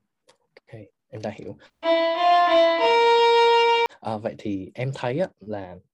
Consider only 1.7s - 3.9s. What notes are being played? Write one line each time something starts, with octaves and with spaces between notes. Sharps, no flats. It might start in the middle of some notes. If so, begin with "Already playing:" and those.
E4
F4
E4
A#4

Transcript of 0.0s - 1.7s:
ok em đã hiểu.